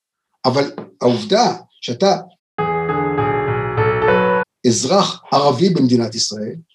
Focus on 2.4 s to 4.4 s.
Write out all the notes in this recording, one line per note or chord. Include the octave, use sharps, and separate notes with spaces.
E2 G#4
D3 G#4
B1 G#4
B1
B1 A4
A4
F#3 B4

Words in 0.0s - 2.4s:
אבל העובדה שאתה